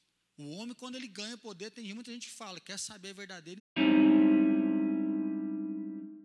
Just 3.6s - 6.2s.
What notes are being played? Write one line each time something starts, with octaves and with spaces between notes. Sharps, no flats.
G3 G#3 C4 C#4 D#4 E4